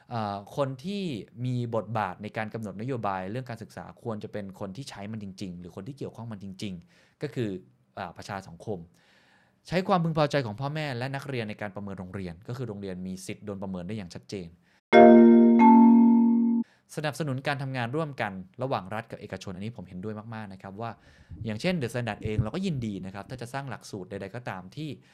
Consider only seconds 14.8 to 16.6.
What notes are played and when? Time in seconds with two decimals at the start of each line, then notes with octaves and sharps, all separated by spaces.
14.93 A#3 F4 G4 A#4 D#5 F5
15.60 A#3 C#4 A5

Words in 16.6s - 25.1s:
สนับสนุนการทำงานร่วมกันระหว่างรัฐกับเอกชน อันนี้ผมเห็นด้วยมากๆนะครับว่า อย่างเช่น THE STANDARD เองเราก็ยินดีนะครับถ้าจะสร้างหลักสูตรใดๆก็ตามที่